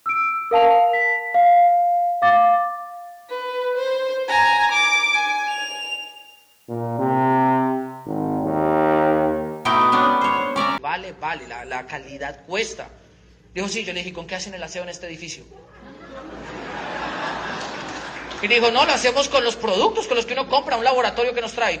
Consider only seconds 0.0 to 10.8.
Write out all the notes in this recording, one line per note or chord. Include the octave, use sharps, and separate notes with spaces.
E6 D7
A#4 F5 A5 F7
B6
F5
F5 D6 A6
B4
C5
G#5 A#5
D6
G#5
F7
A#2
C3
G#1
D#2
B2 A3 D#4 E4 G5
B3 C#4 D4
C5 C#5
C#4 D5 E5 A#5